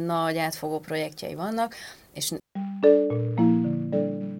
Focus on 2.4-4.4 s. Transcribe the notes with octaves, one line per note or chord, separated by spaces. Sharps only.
G3
D4 A4 D5
A#2
F3 A#3 E4
D3
G3 D4 A4 D5
G3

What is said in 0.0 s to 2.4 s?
nagy átfogó projektjei vannak, és